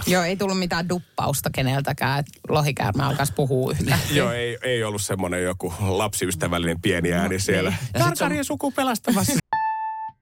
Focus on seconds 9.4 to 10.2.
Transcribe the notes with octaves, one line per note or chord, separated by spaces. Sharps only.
A5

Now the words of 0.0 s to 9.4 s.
Joo, ei tullut mitään duppausta keneltäkään, että lohikäärme alkaisi puhua yhtä. Joo, ei, ei ollut semmoinen joku lapsiystävällinen pieni ääni siellä. Se on- Tarkarien suku pelastamassa.